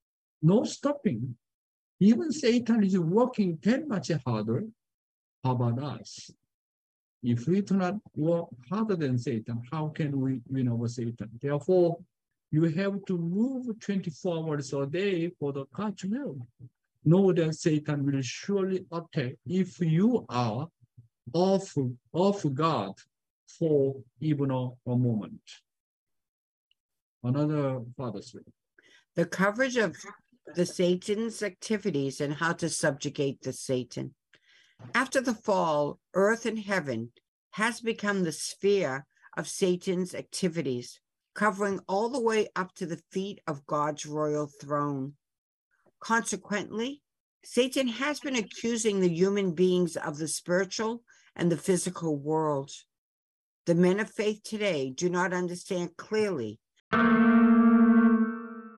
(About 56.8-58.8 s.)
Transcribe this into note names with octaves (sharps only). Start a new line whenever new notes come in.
A3 A#3